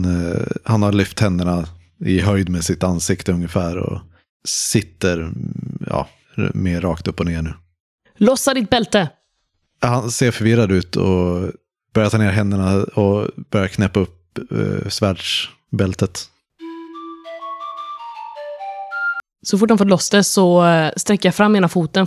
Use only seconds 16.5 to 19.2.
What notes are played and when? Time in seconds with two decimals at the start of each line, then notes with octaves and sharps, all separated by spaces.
16.59 E4
16.93 D6
17.24 E5
17.40 C#6
17.59 D6
17.76 D6
17.98 A#5
18.14 A5
18.35 D5
18.58 G5
18.91 F6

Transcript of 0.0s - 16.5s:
eh, han har lyft händerna i höjd med sitt ansikte ungefär och sitter mm, ja, mer rakt upp och ner nu. Lossa ditt bälte! Han ser förvirrad ut och börjar ta ner händerna och börjar knäppa upp eh, svärdsbältet.